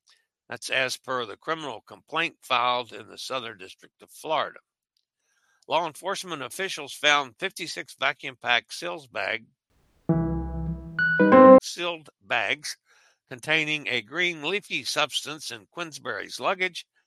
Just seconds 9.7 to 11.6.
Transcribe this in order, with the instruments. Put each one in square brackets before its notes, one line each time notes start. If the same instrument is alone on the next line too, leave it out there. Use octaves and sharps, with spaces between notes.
[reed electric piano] C2 E3
F#6
G3 D#4 B4
[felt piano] C4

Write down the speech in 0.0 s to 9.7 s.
That's as per the criminal complaint filed in the Southern District of Florida. Law enforcement officials found 56 vacuum packed sealed